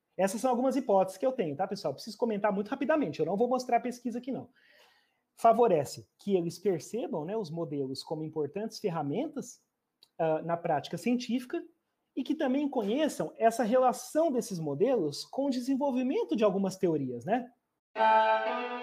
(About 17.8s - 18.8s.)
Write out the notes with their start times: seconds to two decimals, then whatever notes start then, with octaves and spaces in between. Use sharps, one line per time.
17.95 A3 G5
18.46 B3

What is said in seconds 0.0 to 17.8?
essas são algumas hipóteses que eu tenho, tá, pessoal? Preciso comentar muito rapidamente, eu não vou mostrar a pesquisa aqui, não. Favorece que eles percebam né, os modelos como importantes ferramentas uh, na prática científica e que também conheçam essa relação desses modelos com o desenvolvimento de algumas teorias, né?